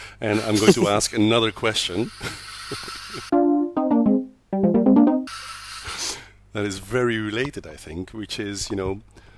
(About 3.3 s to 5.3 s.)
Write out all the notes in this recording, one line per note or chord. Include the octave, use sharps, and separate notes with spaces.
D4 F4
C4 D#4
A#3 D4
G#3 C4
G3
F3 G#3
G3 A#3
G#3 C4
A#3 D4
C4 D#4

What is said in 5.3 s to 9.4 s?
that is very related, I think, which is, you know,